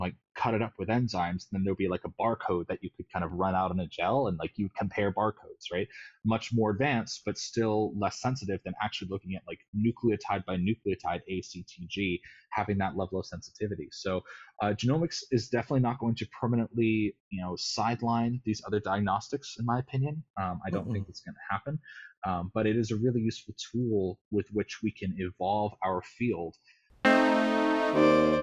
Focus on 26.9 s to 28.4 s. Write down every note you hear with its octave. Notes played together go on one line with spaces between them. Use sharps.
A3 C4 D#4
D#2 C5 D5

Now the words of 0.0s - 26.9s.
like cut it up with enzymes, and then there'll be like a barcode that you could kind of run out in a gel and like you compare barcodes, right? Much more advanced, but still less sensitive than actually looking at like nucleotide by nucleotide ACTG, having that level of sensitivity. So uh, genomics is definitely not going to permanently, you know, sideline these other diagnostics, in my opinion. Um, I don't mm think it's going to happen, um, but it is a really useful tool with which we can evolve our field